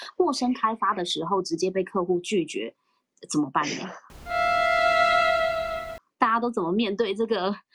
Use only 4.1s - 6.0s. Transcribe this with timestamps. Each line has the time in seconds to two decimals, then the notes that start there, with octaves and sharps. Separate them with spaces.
4.28 E5 F5